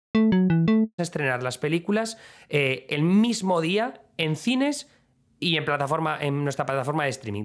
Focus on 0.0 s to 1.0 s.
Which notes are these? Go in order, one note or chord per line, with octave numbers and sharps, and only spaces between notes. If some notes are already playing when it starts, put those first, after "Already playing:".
A3
F#3
E3
A3